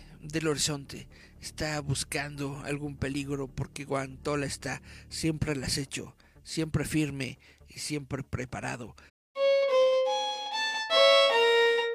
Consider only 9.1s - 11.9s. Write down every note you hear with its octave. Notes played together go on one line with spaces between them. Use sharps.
C#5
C5
G#5
A5
C#5 E5
A#4 A#5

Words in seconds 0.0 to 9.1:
del horizonte, está buscando algún peligro porque Guantola está siempre al acecho siempre firme y siempre preparado.